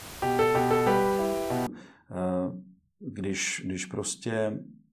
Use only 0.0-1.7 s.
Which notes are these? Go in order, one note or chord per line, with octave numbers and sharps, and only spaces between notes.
B2 G4
A4
B2 G4
A4
G3 G4 B4
E4
B2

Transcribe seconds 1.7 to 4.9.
Uh, když, když prostě